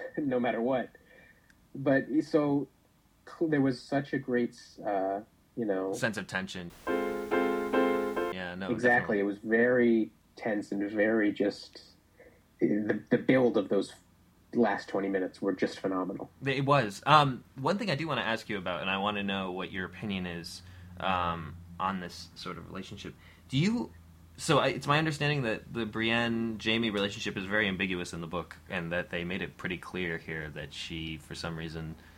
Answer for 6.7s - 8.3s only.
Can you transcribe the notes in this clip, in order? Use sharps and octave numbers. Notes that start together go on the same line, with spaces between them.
G#3 C4 F4 A4 C5
G#3 C4 F4 A4 C5
G#3 C4 F4 A4 C5
F4 A4 C5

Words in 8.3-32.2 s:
Yeah. No. exactly. It was very tense and very just the the build of those last twenty minutes were just phenomenal. It was. Um, one thing I do want to ask you about, and I want to know what your opinion is um, on this sort of relationship. Do you? So I, it's my understanding that the Brienne Jaime relationship is very ambiguous in the book, and that they made it pretty clear here that she, for some reason,